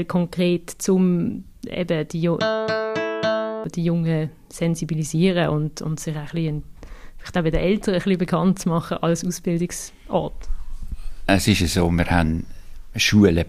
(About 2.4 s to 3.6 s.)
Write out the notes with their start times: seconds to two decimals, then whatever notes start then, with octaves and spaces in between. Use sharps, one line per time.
2.41 A3
2.68 A3
2.95 E4
3.23 A3